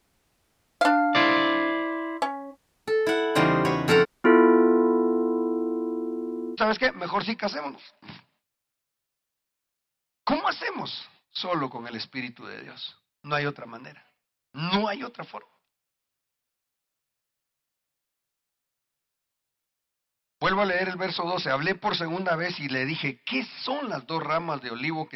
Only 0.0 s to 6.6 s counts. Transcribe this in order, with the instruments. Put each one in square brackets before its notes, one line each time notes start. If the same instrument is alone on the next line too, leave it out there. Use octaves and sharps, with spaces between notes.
[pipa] D4 F5
[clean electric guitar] E4 C5 D5
[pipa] C#4
[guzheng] A4
E4 F#5
E2 C#3 G3 D#4 C5
F#4 B4 C#5
F2 A4 A#4 F#5 A#5
[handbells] B3 E4 F4 A4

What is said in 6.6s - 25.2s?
¿sabes qué? Mejor sí casémonos. ¿Cómo hacemos? Solo con el Espíritu de Dios. No hay otra manera. No hay otra forma. Vuelvo a leer el verso 12. Hablé por segunda vez y le dije, ¿qué son las dos ramas de olivo que